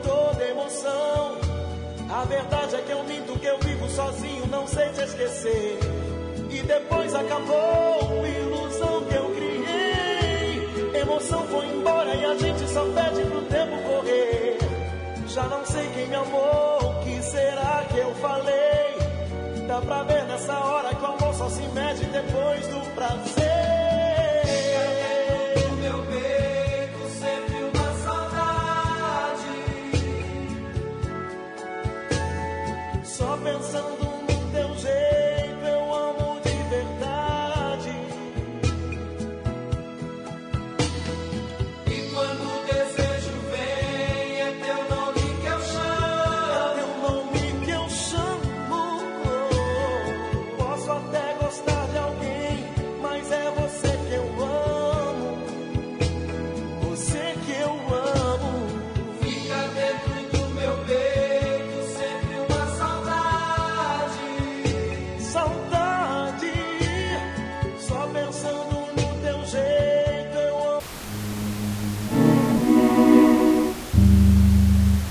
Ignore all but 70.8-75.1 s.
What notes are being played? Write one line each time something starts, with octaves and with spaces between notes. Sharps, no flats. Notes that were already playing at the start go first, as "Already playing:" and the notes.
G#2
B2 D#3 A#3 C#4 A4
A#3 B3 D#4 F#4
D#2 G#2 G3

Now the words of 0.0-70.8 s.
toda emoção. A verdade é que eu minto que eu vivo sozinho, não sei te esquecer. E depois acabou ilusão que eu criei. Emoção foi embora e a gente só pede pro tempo correr. Já não sei quem me amou, o que será que eu falei? Dá pra ver nessa hora que o amor só se mede depois do prazer. Pensando no teu jeito